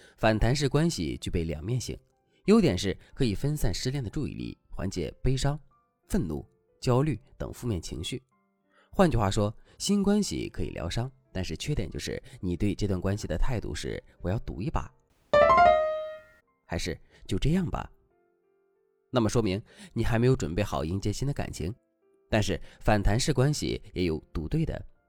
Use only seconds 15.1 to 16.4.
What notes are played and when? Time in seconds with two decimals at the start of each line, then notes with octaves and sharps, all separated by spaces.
15.33 D5
15.41 E5
15.49 C6
15.57 F5
15.65 D#5